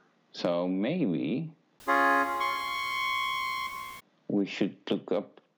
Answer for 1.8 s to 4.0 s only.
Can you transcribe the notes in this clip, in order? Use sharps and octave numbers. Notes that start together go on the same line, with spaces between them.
C#4 F4 G#4
C6 C#6